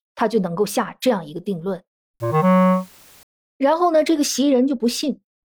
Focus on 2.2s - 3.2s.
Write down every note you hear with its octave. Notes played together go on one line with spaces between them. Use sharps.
A#2
D#3
F#3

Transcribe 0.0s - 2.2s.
他就能够下这样一个定论，